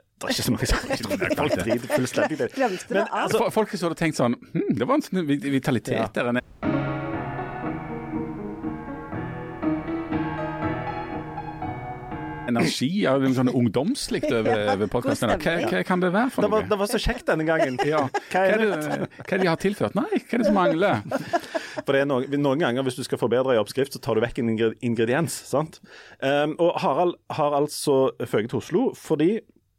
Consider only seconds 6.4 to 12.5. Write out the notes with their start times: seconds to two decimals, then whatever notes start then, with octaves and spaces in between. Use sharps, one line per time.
6.63 E2 C#3 E3 D#4
6.73 C#4
6.84 D#4
7.13 C#2 B2
7.38 F#4
7.62 E2 D#3 B3
7.88 A#3
8.12 G#2 E3 A#3
8.38 G#3
8.63 D#2 D#3 A#3
8.88 C#4
9.12 E2 B2
9.62 E2 D#3 D#4
9.88 E4
10.12 D#2 D#3 E4
10.38 D#5
10.62 E2 B2 E5
10.87 G#5
11.12 D#2 D#3
11.37 G#5
11.62 C#2 B2 F#5
12.12 D#2 D#3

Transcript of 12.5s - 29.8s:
energi, en sånn ungdomslikt over, over podkasten. Hva, hva kan det være for det, var, noe? det var så kjekt denne gangen. Ja. Hva er det? det, hva er det de har tilført? Nei, hva er det som mangler? For det er noen, noen ganger hvis du skal forbedre en oppskrift, så tar du vekk en ingrediens. sant? Um, og Harald har altså føket til Oslo fordi